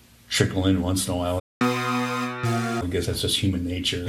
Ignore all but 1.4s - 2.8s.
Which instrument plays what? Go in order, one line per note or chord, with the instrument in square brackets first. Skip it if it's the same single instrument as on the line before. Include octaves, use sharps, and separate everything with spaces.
[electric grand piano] B2 [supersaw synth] B3 C6 D#6
[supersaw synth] A#2 F5